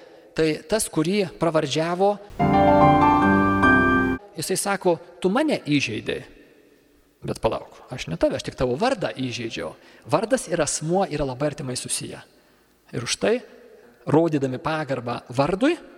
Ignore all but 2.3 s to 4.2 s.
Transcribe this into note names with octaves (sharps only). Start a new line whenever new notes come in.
F2 D3 G3 F5
D5 G5
F5 A5
F2 D3 F3 G5 C6
A5 D6
G2 G3 D6 G6
C2 C3 F3 D6 G6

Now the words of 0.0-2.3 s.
tai tas, kurį pravardžiavo,